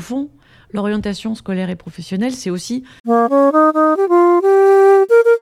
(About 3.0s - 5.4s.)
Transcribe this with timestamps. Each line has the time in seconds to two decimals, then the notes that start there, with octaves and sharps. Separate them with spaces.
3.06 A#3
3.30 C#4
3.52 D#4
3.74 D#4
3.97 G4
4.09 F4
4.42 G4
5.10 A#4
5.25 A#4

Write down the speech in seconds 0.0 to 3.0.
fond, l'orientation scolaire et professionnelle, c'est aussi